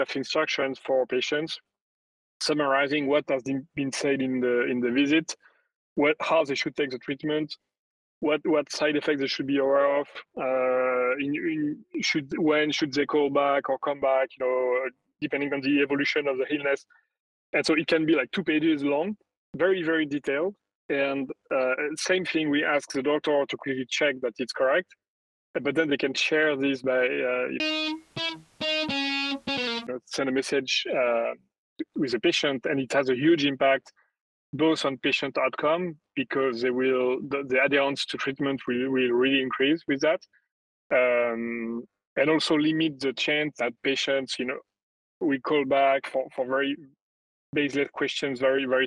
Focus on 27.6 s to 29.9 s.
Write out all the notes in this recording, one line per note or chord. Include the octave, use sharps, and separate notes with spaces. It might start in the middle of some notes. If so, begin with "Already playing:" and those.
Already playing: D#4
E4
D#4
C#4
C#4
B3
A#3